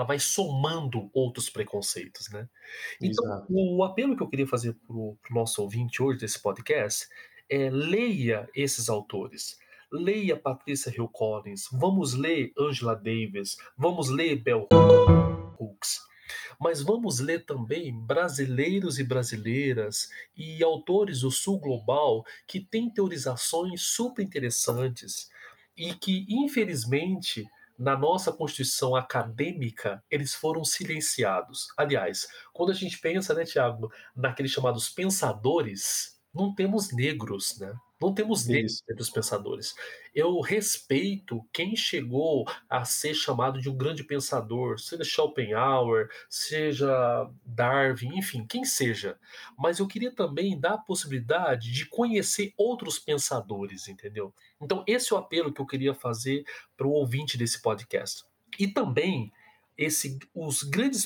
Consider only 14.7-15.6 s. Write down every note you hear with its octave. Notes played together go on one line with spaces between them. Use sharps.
G#2 E3 B4
B4
F#2 E3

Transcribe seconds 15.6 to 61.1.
Hooks. Mas vamos ler também brasileiros e brasileiras e autores do Sul Global que têm teorizações super interessantes e que, infelizmente, na nossa constituição acadêmica, eles foram silenciados. Aliás, quando a gente pensa, né, Tiago, naqueles chamados pensadores, não temos negros, né? Não temos negros entre os pensadores. Eu respeito quem chegou a ser chamado de um grande pensador, seja Schopenhauer, seja Darwin, enfim, quem seja. Mas eu queria também dar a possibilidade de conhecer outros pensadores, entendeu? Então, esse é o apelo que eu queria fazer para o ouvinte desse podcast. E também, esse, os grandes